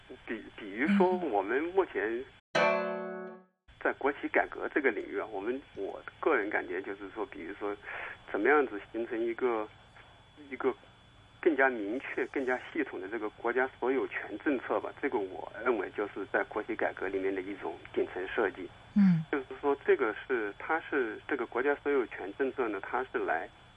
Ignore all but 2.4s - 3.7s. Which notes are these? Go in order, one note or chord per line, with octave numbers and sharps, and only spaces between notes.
F#3 A3 B4 C5 D5 A5